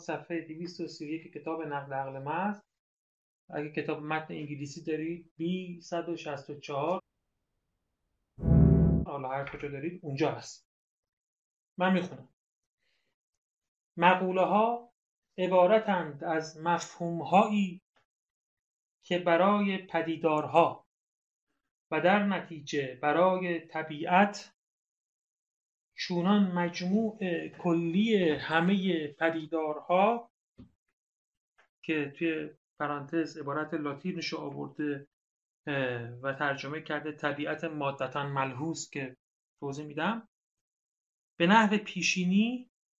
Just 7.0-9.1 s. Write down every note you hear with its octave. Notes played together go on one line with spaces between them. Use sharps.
G#1 D2 C3 E3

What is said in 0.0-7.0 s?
صفحه 231 کتاب نقد عقل محض اگه کتاب متن انگلیسی دارید B 164